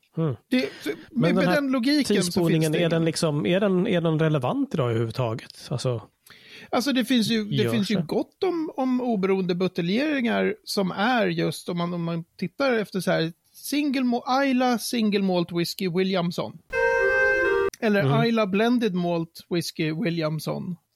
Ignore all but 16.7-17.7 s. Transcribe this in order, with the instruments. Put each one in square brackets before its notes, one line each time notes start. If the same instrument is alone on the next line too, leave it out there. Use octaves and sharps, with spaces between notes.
[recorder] A#4 [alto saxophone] C5
[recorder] G4
G#4
F4
[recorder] G4 [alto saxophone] A#4